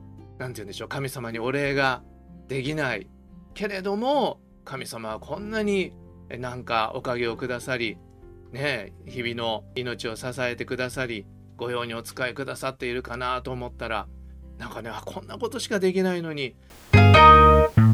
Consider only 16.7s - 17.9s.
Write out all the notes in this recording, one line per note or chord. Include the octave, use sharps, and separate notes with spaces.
G2 B3 G#4 F5
D2 D#4 A#4 D#5
A2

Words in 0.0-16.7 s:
何て言うんでしょう神様にお礼ができないけれども神様はこんなになんかおかげをくださりね日々の命を支えてくださり御用にお使いくださっているかなと思ったらなんかねあこんなことしかできないのに